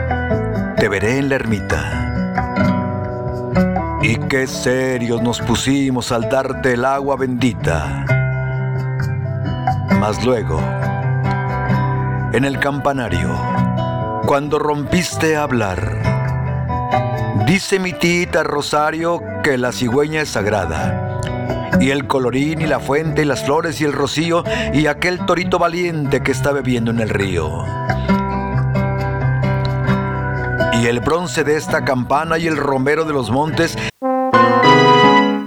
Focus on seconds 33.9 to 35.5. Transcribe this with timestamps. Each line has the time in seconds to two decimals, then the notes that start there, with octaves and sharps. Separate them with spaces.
34.02 C4
34.33 A#2 B3 C4 C6 F#6
34.63 C3 D#3 G#4 B5 B6
35.03 G#3 C#4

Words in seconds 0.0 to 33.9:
te veré en la ermita. Y qué serios nos pusimos al darte el agua bendita. Mas luego, en el campanario, cuando rompiste a hablar. Dice mi tita Rosario que la cigüeña es sagrada. Y el colorín y la fuente y las flores y el rocío y aquel torito valiente que está bebiendo en el río. Y el bronce de esta campana y el romero de los montes